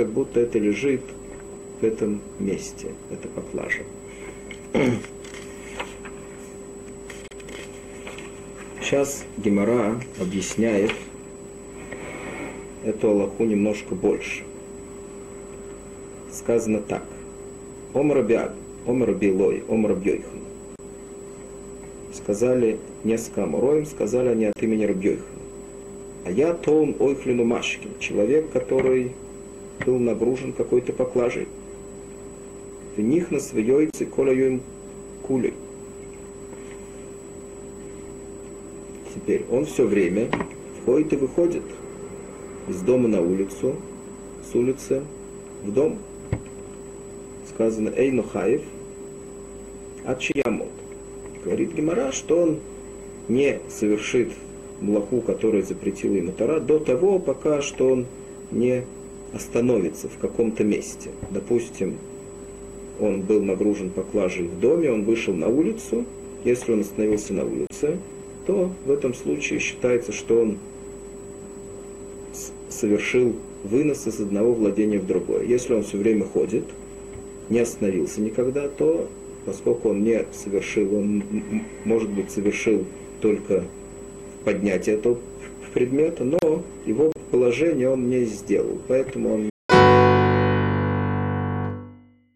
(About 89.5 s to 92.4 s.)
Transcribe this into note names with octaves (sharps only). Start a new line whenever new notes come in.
G1 F#4 B4